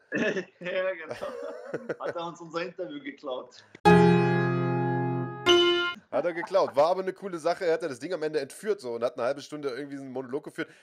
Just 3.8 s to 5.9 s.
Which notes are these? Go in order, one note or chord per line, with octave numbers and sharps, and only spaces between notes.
C3 F3 G#4
F4 F#7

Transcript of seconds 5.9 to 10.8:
Hat er geklaut. War aber eine coole Sache. Er hat ja das Ding am Ende entführt so und hat eine halbe Stunde irgendwie einen Monolog geführt.